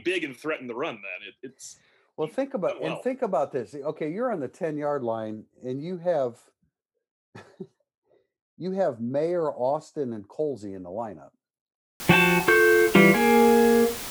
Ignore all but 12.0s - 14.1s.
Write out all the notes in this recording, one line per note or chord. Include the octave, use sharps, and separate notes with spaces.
F3 F#4 G5 A5
F4 A4 C#6 G6
E3 G3 F4
A#3 G#4